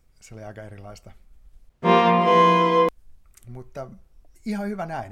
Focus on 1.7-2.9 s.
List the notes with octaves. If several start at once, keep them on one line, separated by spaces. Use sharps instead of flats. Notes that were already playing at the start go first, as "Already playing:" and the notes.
F3 G3 A#3 F4
E4 B4 C6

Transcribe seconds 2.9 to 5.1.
Mutta ihan hyvä näin.